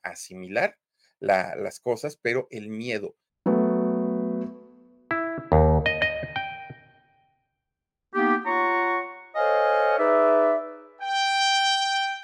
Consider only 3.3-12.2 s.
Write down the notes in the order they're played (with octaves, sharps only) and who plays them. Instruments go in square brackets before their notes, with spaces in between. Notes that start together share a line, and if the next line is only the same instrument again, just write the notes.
[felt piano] F#3 A3 B3
[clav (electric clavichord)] E4
D#2
D#5
D#5
G5
[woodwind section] A#3 B3 D#4 G4
F4 C#5 F#5 A#5 C#6
A4 C5 C#5 D#5 F5 G#5
D#4 G#4 B4 D5 E5
[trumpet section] G5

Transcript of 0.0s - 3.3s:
a asimilar las cosas, pero el miedo